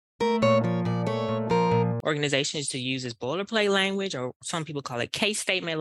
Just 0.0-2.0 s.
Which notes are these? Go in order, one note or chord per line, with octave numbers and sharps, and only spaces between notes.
A3 A#4
A#2 C#5
F3 C#5
A#2 D5
A3 C#5
A#2
F3 A#4
A#2